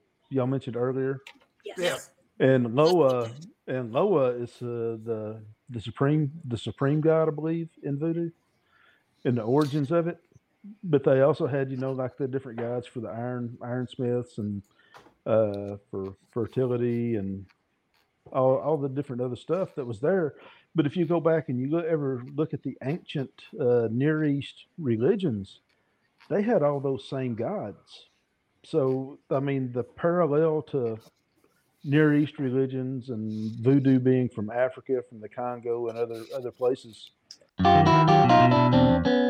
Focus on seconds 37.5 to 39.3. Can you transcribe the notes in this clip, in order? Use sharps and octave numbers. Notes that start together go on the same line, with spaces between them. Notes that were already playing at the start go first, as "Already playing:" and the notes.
F#2
F4 G4
D#3
E4 F#4
D#3
F#3 F4 G4
B2
D#4 F4
B2
B2 D4 E4
E2 C4 D4
E2
B3 C#4